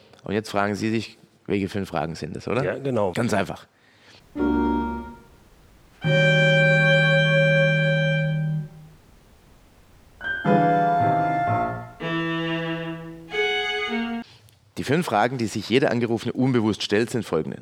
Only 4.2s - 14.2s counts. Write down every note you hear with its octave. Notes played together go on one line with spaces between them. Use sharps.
C#2 A#3 D4 F#4 A#4
D#3 G3 F#4 C#5 G5
F#6 G6
D3 E3 F#3 G3 G#4 B4 F5 A5
C3 D#3
A#1
E3
G#4 F#5
A#3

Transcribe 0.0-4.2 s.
und jetzt fragen Sie sich, welche fünf Fragen sind das, oder? Ja, genau. Ganz einfach.